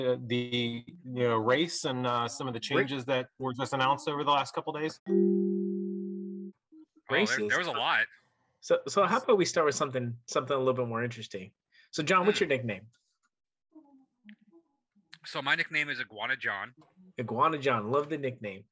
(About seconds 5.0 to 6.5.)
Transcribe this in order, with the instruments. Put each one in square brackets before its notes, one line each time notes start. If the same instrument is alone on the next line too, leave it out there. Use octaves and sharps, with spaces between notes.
[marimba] G3 F4 G4